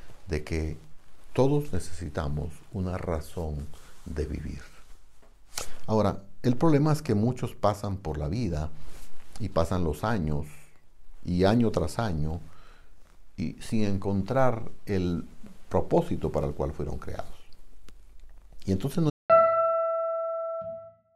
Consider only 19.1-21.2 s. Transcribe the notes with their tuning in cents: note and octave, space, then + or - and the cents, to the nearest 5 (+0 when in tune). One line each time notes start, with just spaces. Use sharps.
E5 +0 E6 +25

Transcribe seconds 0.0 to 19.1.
de que todos necesitamos una razón de vivir. Ahora, el problema es que muchos pasan por la vida y pasan los años y año tras año y sin encontrar el propósito para el cual fueron creados. Y entonces no